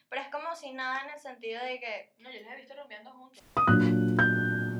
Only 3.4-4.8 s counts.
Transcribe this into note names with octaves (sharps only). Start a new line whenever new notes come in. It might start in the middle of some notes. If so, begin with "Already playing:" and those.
D#6
A#2 F#3 A#3 D4 F#6
G6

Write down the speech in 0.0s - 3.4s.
Pero es como si nada en el sentido de que No, yo los he visto rompeando juntos.